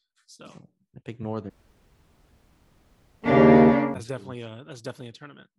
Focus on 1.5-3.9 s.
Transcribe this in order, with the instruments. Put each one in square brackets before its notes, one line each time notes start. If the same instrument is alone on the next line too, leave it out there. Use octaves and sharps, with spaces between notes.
[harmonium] D#2 [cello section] C#3 A#3 D4